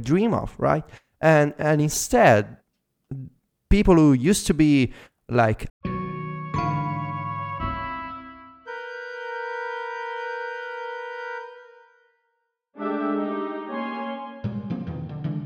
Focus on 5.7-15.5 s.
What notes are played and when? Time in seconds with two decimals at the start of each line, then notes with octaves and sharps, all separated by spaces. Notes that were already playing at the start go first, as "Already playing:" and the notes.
5.85 B2 D#3 F#3 C#5
6.54 G#2 D3 E3 D4 F5 B5 C#6
7.60 C4 D#4 E4
8.67 A#4 B4 G6
12.78 G#3 A3 D4 G4 E5
13.16 D#4 G4
13.70 A#3 C#4 C#5 G#5 C6
14.44 A#2 G3 G#3
14.70 C3 F3 A#3 C4
14.87 E2 B2 D#3
15.09 D3
15.24 D3 E3 G#3 D4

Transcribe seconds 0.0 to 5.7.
dream of, right? And and instead, people who used to be like